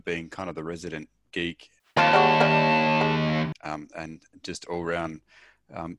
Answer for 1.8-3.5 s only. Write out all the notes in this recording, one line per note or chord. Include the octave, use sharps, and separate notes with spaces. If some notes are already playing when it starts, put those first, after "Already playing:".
D#2 F3 C4 F4 A5
G3 G#3 F#4
G3 D4 E4
G#3